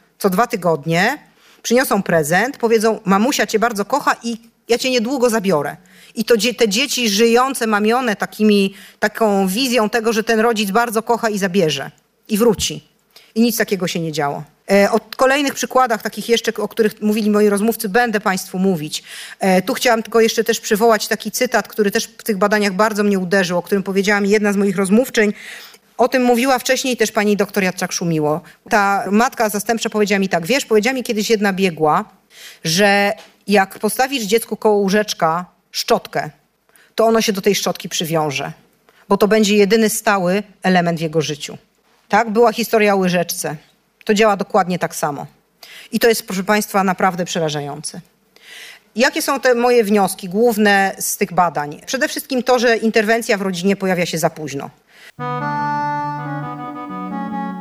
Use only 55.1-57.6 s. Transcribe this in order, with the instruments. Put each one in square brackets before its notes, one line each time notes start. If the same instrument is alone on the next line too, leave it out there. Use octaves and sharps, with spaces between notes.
[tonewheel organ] D3 [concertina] B3
[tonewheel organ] A3 [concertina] D4
[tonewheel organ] D3
D3
D3
[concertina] B3
[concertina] C#4 [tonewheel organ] D4
[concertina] B3
[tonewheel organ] D4
[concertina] B3
[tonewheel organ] D4
[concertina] B3
[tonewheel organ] F#3 [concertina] B3
[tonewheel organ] A3 [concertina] C#4
[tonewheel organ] F#3 [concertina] C#4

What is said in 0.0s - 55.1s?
co dwa tygodnie, przyniosą prezent, powiedzą mamusia cię bardzo kocha i ja cię niedługo zabiorę. I to te dzieci żyjące, mamione takimi, taką wizją tego, że ten rodzic bardzo kocha i zabierze i wróci. I nic takiego się nie działo. E, o kolejnych przykładach, takich jeszcze, o których mówili moi rozmówcy, będę Państwu mówić. E, tu chciałam tylko jeszcze też przywołać taki cytat, który też w tych badaniach bardzo mnie uderzył, o którym powiedziała mi jedna z moich rozmówczyń. O tym mówiła wcześniej też pani doktor Jadczak-Szumiło. Ta matka zastępcza powiedziała mi tak, wiesz, powiedziała mi kiedyś jedna biegła, że jak postawisz dziecku koło łóżeczka szczotkę, to ono się do tej szczotki przywiąże, bo to będzie jedyny stały element w jego życiu. Tak, była historia o łyżeczce. To działa dokładnie tak samo. I to jest, proszę Państwa, naprawdę przerażające. Jakie są te moje wnioski główne z tych badań? Przede wszystkim to, że interwencja w rodzinie pojawia się za późno.